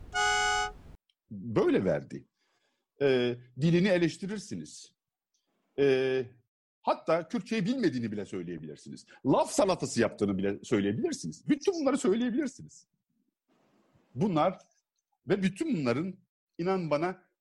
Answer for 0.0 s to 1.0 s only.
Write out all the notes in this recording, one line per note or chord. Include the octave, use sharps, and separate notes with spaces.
G#4 F#5